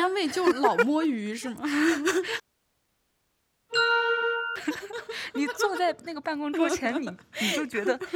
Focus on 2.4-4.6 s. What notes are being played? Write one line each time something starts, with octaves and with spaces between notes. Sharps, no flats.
A#4 F6 F#6 F7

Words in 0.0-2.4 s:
单位就老摸鱼是吗？